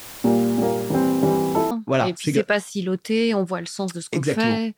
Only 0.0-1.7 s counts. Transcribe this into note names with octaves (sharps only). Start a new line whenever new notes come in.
A#2 G3 A#3
A#2 G3 A#3
E3 G3 C4
E3 G3 C4
E4 A4